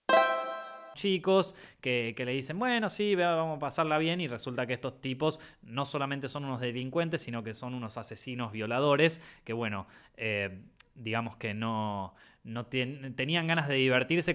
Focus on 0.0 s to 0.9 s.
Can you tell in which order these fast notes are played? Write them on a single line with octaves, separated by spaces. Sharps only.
C5 E5 G5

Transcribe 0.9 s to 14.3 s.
chicos que, le dicen, bueno, sí, vamos a pasarla bien y resulta que estos tipos no solamente son unos delincuentes, sino que son unos asesinos violadores que, bueno, eh, digamos que no, no tenían ganas de divertirse